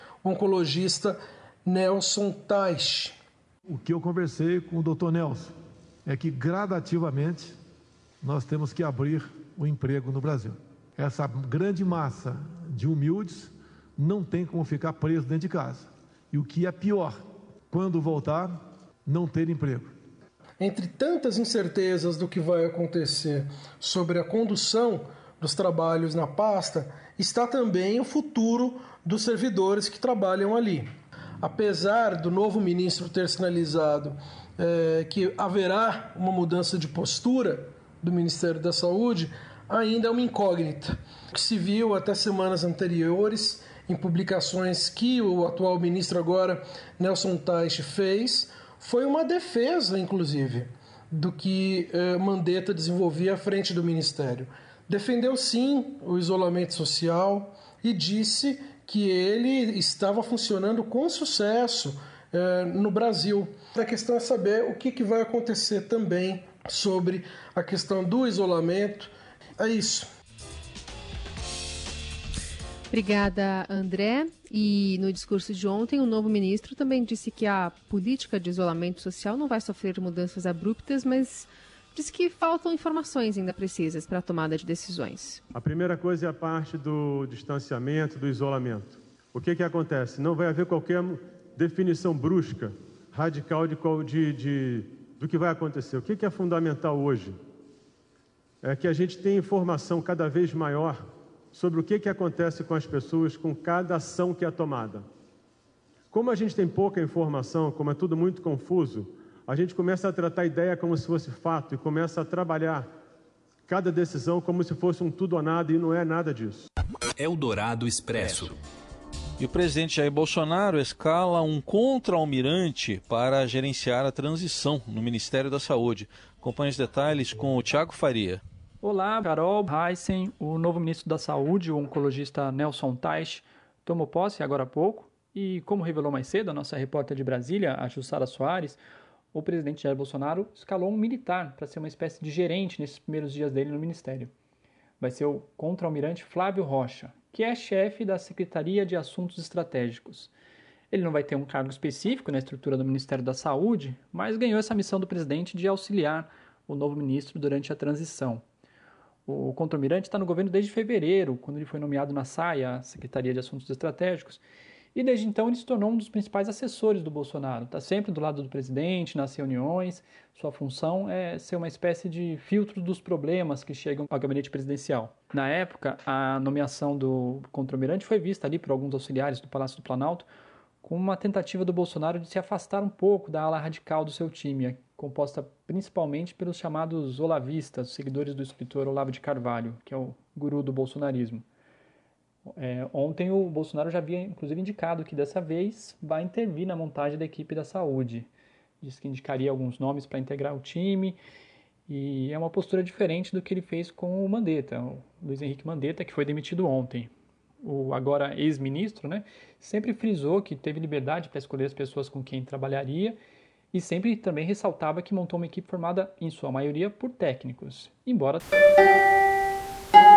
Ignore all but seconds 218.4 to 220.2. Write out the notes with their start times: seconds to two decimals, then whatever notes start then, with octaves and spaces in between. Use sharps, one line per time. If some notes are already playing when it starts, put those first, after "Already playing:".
218.52 D5
218.78 G4
219.94 G#4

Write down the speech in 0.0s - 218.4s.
o oncologista Nelson Teich. O que eu conversei com o Dr. Nelson é que gradativamente nós temos que abrir o emprego no Brasil essa grande massa de humildes não tem como ficar preso dentro de casa. E o que é pior, quando voltar, não ter emprego. Entre tantas incertezas do que vai acontecer sobre a condução dos trabalhos na pasta, está também o futuro dos servidores que trabalham ali. Apesar do novo ministro ter sinalizado é, que haverá uma mudança de postura do Ministério da Saúde, ainda é uma incógnita, que se viu até semanas anteriores em publicações que o atual ministro agora, Nelson Teich, fez, foi uma defesa, inclusive, do que eh, Mandetta desenvolvia à frente do ministério. Defendeu sim o isolamento social e disse que ele estava funcionando com sucesso eh, no Brasil. A questão é saber o que, que vai acontecer também sobre a questão do isolamento é isso. Obrigada, André. E no discurso de ontem, o novo ministro também disse que a política de isolamento social não vai sofrer mudanças abruptas, mas disse que faltam informações ainda precisas para a tomada de decisões. A primeira coisa é a parte do distanciamento, do isolamento. O que, que acontece? Não vai haver qualquer definição brusca, radical de, de, de do que vai acontecer. O que, que é fundamental hoje? É que a gente tem informação cada vez maior sobre o que, que acontece com as pessoas com cada ação que é tomada. Como a gente tem pouca informação, como é tudo muito confuso, a gente começa a tratar a ideia como se fosse fato e começa a trabalhar cada decisão como se fosse um tudo ou nada e não é nada disso. Eldorado Expresso. E o presidente Jair Bolsonaro escala um contra-almirante para gerenciar a transição no Ministério da Saúde. Acompanhe os detalhes com o Tiago Faria. Olá, Carol Heisen, o novo ministro da Saúde, o oncologista Nelson Teich, tomou posse agora há pouco e, como revelou mais cedo a nossa repórter de Brasília, a Jussara Soares, o presidente Jair Bolsonaro escalou um militar para ser uma espécie de gerente nesses primeiros dias dele no ministério. Vai ser o contra-almirante Flávio Rocha, que é chefe da Secretaria de Assuntos Estratégicos. Ele não vai ter um cargo específico na estrutura do Ministério da Saúde, mas ganhou essa missão do presidente de auxiliar o novo ministro durante a transição. O contra-almirante está no governo desde fevereiro, quando ele foi nomeado na SAIA, Secretaria de Assuntos Estratégicos, e desde então ele se tornou um dos principais assessores do Bolsonaro. Está sempre do lado do presidente, nas reuniões. Sua função é ser uma espécie de filtro dos problemas que chegam ao gabinete presidencial. Na época, a nomeação do contra-almirante foi vista ali por alguns auxiliares do Palácio do Planalto como uma tentativa do Bolsonaro de se afastar um pouco da ala radical do seu time, composta principalmente pelos chamados olavistas, seguidores do escritor Olavo de Carvalho, que é o guru do bolsonarismo. É, ontem o Bolsonaro já havia inclusive indicado que dessa vez vai intervir na montagem da equipe da saúde. Diz que indicaria alguns nomes para integrar o time e é uma postura diferente do que ele fez com o Mandetta, o Luiz Henrique Mandetta, que foi demitido ontem. O agora ex-ministro, né, sempre frisou que teve liberdade para escolher as pessoas com quem trabalharia e sempre também ressaltava que montou uma equipe formada, em sua maioria, por técnicos, embora